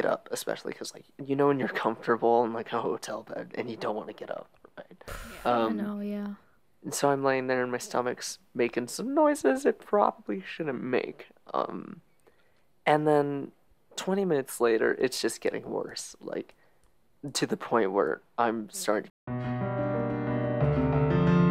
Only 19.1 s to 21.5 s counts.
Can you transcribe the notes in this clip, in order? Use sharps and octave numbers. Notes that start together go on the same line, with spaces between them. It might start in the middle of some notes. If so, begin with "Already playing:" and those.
B2
B2
G3
D4
A#3
D4
B2
D4
D2
C3
D2
F3
F3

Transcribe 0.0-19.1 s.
up, especially because like you know when you're comfortable in like a hotel bed and you don't want to get up, right? I Um, know. Yeah. and so I'm laying there and my stomach's making some noises it probably shouldn't make. Um, and then 20 minutes later, it's just getting worse. Like to the point where I'm starting